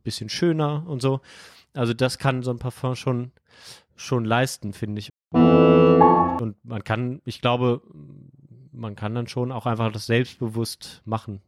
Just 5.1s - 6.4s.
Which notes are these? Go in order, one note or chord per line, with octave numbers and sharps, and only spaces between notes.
F2 E3 B3
G#5 A5 C#6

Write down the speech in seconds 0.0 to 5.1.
bisschen schöner und so. Also das kann so ein Parfum schon, schon leisten, finde ich.